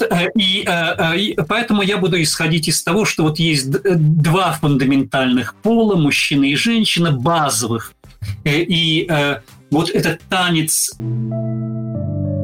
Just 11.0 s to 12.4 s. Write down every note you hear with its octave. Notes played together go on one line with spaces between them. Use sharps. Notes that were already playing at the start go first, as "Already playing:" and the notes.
Already playing: B2 A3 E4
E5
G2 D3 G3 D4 D5
C#5